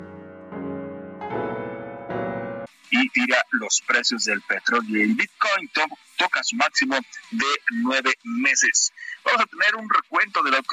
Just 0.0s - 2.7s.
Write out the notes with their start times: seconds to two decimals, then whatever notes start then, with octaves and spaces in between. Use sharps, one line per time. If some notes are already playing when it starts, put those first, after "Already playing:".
Already playing: F#2 D#3 G#3 C#4
0.52 F#2 D#3 G#3 C#4
1.21 G#4
1.30 C2 A#2 F#3 B3 E4 A4
2.09 C2 A#2 F#3 B3 E4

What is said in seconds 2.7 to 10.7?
y tira los precios del petróleo. El Bitcoin toca su máximo de nueve meses. Vamos a tener un recuento de